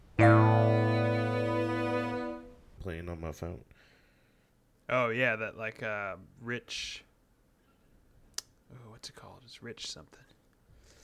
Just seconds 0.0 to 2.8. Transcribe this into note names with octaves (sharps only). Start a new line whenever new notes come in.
A2 B3 E4 D5 F5